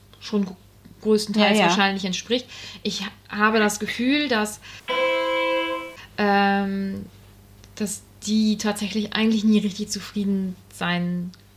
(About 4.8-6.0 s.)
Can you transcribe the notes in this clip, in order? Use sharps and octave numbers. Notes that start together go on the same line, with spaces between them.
E4 C5